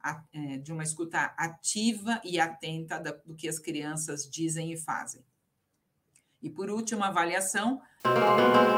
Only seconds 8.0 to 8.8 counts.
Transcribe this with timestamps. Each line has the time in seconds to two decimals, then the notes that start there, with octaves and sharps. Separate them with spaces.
8.05 B2 C4
8.16 A#3
8.21 G#3
8.27 A#3
8.38 B2 B3
8.54 G#3 C4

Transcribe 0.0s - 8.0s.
é, de uma escuta ativa e atenta do que as crianças dizem e fazem. E, por último, a avaliação,